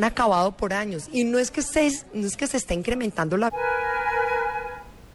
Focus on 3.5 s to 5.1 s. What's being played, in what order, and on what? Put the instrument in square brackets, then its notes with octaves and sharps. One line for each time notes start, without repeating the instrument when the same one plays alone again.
[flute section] A#4 B4 G#5